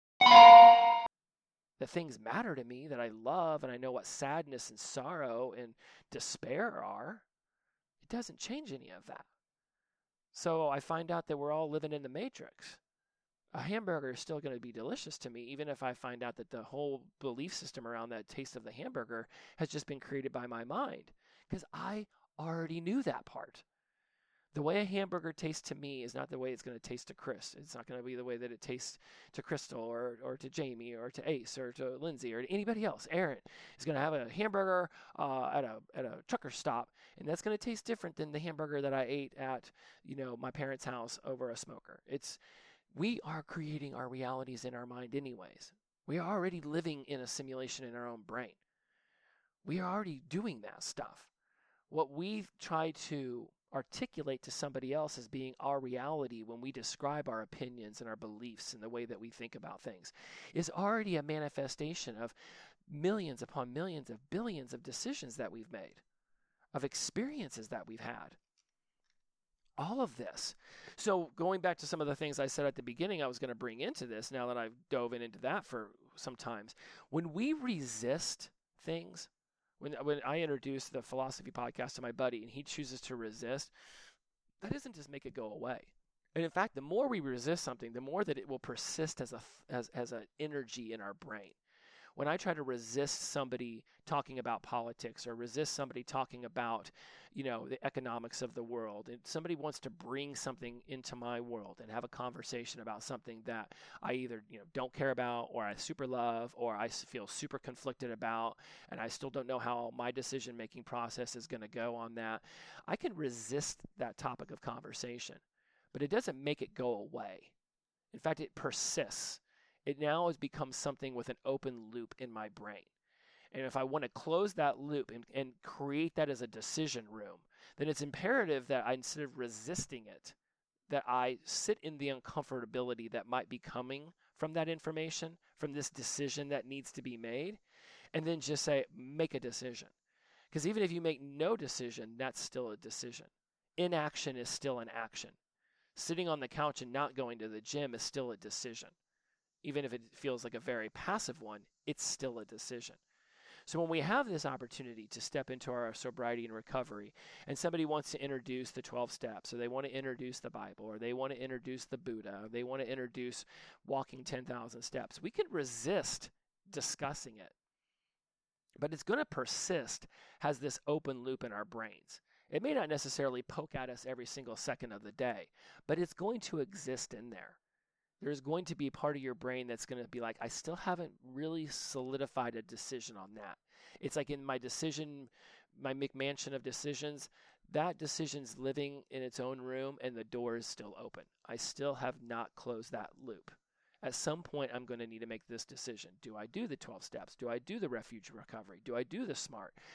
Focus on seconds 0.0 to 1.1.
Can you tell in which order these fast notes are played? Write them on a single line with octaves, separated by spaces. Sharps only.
F#5 B5 F5 A#5